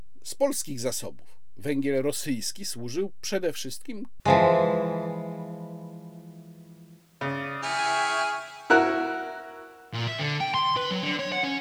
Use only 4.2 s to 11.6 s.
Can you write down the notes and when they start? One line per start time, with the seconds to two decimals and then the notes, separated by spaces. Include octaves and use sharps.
4.25 E3 F3 G#3
7.21 C#3 D5 D#6
7.63 E4 G#4 E5 G5 G#5 C#6 F6
8.70 E4 F#4 A#4 F#6
9.93 A#2
10.07 E5
10.19 D3
10.40 G5
10.54 C6
10.77 B4
10.91 F#3
11.03 D3
11.19 C#5
11.32 F#5
11.44 C#4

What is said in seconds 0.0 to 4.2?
z polskich zasobów. Węgiel rosyjski służył przede wszystkim